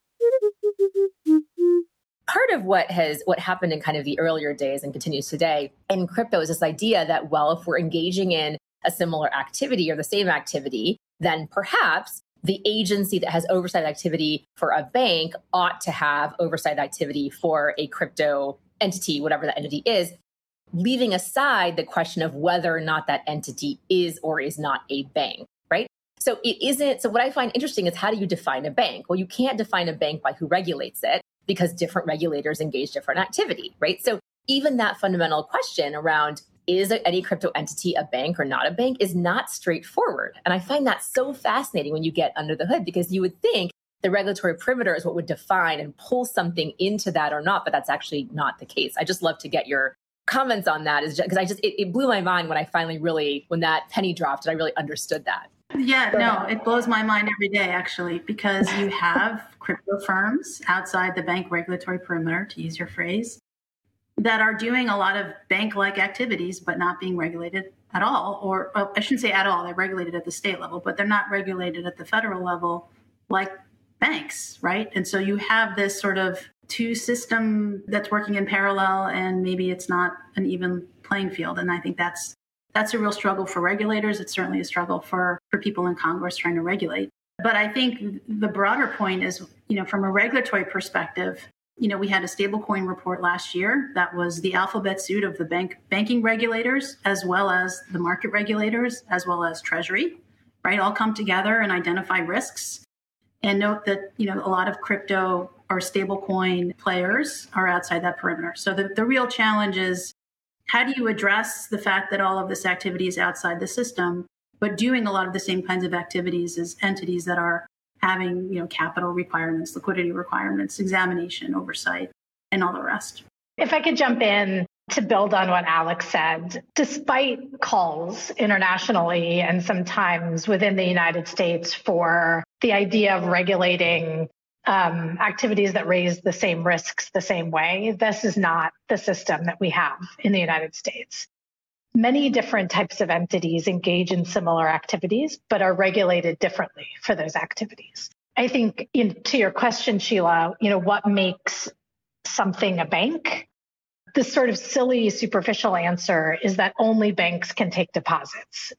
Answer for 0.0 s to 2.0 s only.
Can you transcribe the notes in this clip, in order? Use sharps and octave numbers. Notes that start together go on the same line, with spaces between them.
A#4
C5
G#4
G#4
G4
G4
D#4
F4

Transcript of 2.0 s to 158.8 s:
part of what has what happened in kind of the earlier days and continues today in crypto is this idea that well if we're engaging in a similar activity or the same activity then perhaps the agency that has oversight activity for a bank ought to have oversight activity for a crypto entity whatever that entity is leaving aside the question of whether or not that entity is or is not a bank right? So it isn't so what i find interesting is how do you define a bank? Well you can't define a bank by who regulates it because different regulators engage different activity, right? So even that fundamental question around is any crypto entity a bank or not a bank is not straightforward. And I find that so fascinating when you get under the hood because you would think the regulatory perimeter is what would define and pull something into that or not, but that's actually not the case. I just love to get your comments on that is because I just it, it blew my mind when I finally really when that penny dropped and I really understood that. Yeah, no, it blows my mind every day actually because you have crypto firms outside the bank regulatory perimeter, to use your phrase, that are doing a lot of bank like activities but not being regulated at all. Or well, I shouldn't say at all, they're regulated at the state level, but they're not regulated at the federal level like banks, right? And so you have this sort of two system that's working in parallel and maybe it's not an even playing field. And I think that's that's a real struggle for regulators. It's certainly a struggle for, for people in Congress trying to regulate. But I think the broader point is, you know, from a regulatory perspective, you know, we had a stablecoin report last year that was the alphabet soup of the bank banking regulators, as well as the market regulators, as well as Treasury, right? All come together and identify risks. And note that, you know, a lot of crypto or stablecoin players are outside that perimeter. So the, the real challenge is how do you address the fact that all of this activity is outside the system, but doing a lot of the same kinds of activities as entities that are having, you know, capital requirements, liquidity requirements, examination, oversight, and all the rest. If I could jump in to build on what Alex said, despite calls internationally and sometimes within the United States for the idea of regulating um, activities that raise the same risks the same way. This is not the system that we have in the United States. Many different types of entities engage in similar activities, but are regulated differently for those activities. I think in, to your question, Sheila, you know, what makes something a bank? The sort of silly, superficial answer is that only banks can take deposits.